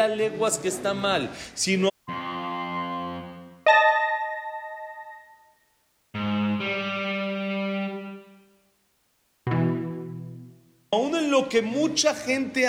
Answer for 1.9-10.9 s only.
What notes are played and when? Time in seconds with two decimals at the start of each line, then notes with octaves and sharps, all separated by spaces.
2.09 F2 C6
3.66 D#5 A5 A#6
6.15 G#2
6.60 G3
9.47 B2 E3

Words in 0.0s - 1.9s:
a leguas que está mal, sino